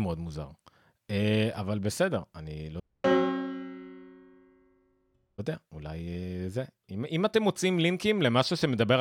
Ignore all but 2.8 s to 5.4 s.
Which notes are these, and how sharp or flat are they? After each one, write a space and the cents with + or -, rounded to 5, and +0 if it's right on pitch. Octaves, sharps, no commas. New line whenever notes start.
F#3 +0 C4 +40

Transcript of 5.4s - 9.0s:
יודע, אולי אה, זה. אם, אם אתם מוצאים לינקים למשהו שמדבר